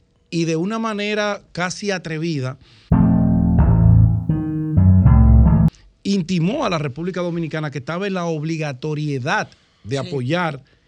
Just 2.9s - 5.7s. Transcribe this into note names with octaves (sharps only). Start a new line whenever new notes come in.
D#1 F3 A3 C4
A1 E2 A2
D#3
F#2
C2 A2 D#3
D1 E3 G#3 A3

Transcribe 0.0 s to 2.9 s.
y de una manera casi atrevida